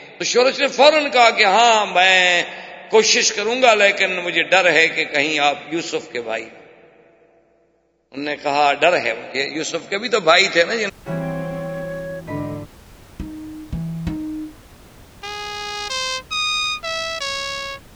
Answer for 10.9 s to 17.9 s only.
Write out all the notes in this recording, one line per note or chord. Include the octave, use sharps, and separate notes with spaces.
E3 G3 C4 F#4 C#5
G#2 D3 B4 D#5 B5
D#4
E3
D#4
G#4
C5
D#6
E5
C#5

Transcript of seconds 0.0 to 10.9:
تو شورش نے فوراً کہا کہ ہاں میں کوشش کروں گا، لیکن مجھے ڈر ہے کہ کہیں آپ یوسف کے بھائی۔ انہوں نے کہا، ڈر ہے مجھے۔ یوسف کے بھی تو بھائی تھے نا جن